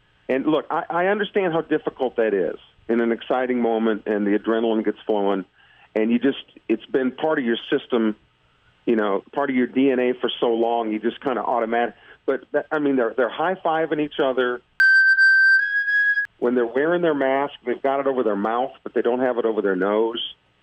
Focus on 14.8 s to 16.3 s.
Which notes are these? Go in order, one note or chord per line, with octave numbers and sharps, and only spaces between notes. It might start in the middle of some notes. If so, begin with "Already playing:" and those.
Already playing: G6
G6
G#6
G#6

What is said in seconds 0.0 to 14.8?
And look, I, I understand how difficult that is in an exciting moment, and the adrenaline gets flowing, and you just it's been part of your system, you know, part of your DNA for so long. You just kind of automatic. But that, I mean, they're they're high fiving each other